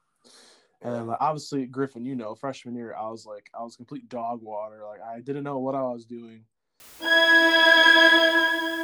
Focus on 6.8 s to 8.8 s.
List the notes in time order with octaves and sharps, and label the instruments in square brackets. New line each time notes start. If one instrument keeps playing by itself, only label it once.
[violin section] E4 G#6